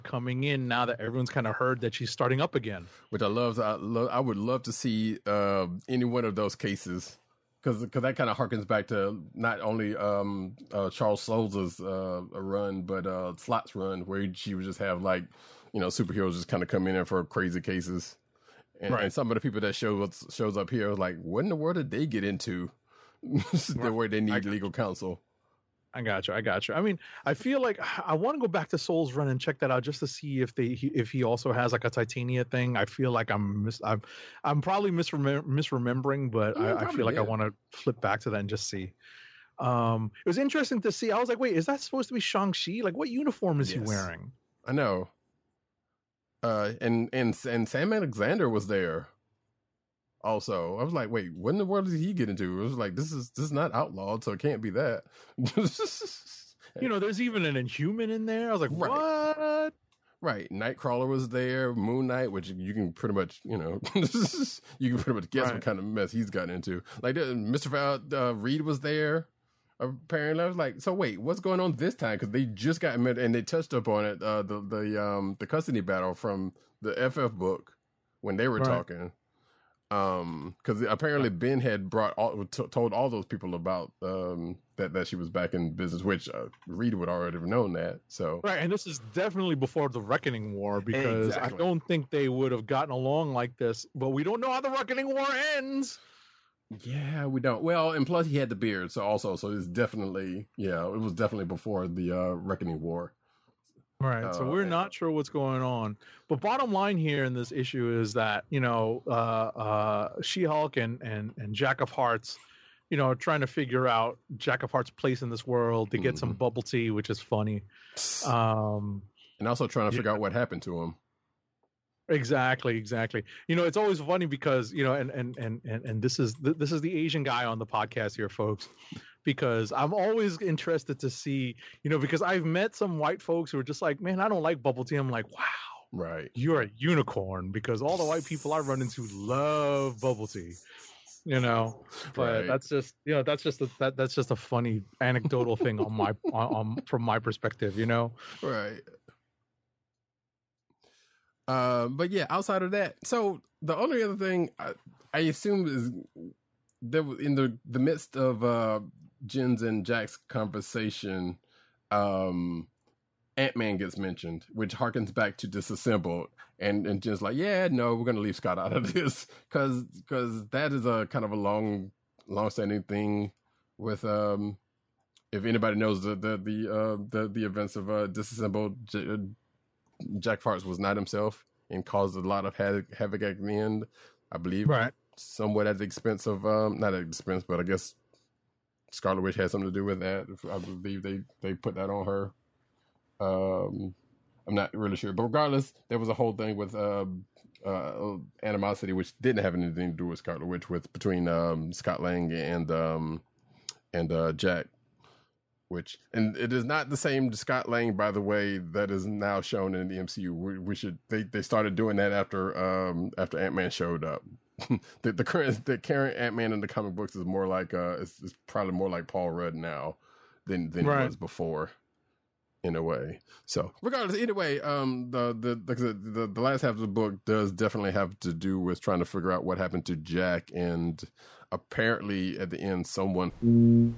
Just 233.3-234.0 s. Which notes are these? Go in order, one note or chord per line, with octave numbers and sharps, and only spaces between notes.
A#2